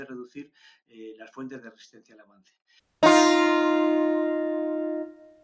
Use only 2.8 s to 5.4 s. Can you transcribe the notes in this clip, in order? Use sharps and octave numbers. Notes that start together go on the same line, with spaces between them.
D#4 F4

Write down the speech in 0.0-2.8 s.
reducir eh, las fuentes de resistencia al avance.